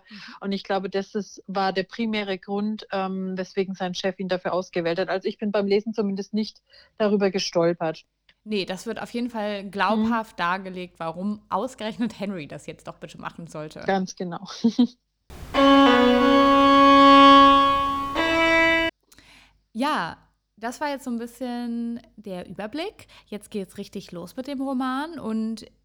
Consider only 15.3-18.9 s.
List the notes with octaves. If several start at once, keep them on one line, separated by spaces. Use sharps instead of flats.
C#4
B3
C#4
E4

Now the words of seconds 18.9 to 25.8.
ja, das war jetzt so ein bisschen der Überblick. Jetzt geht es richtig los mit dem Roman und